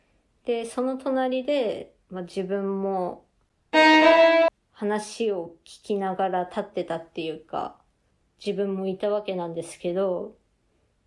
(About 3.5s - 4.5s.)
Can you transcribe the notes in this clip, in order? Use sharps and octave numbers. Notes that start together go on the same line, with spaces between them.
D#4
E4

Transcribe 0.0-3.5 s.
で、その隣で、まあ自分も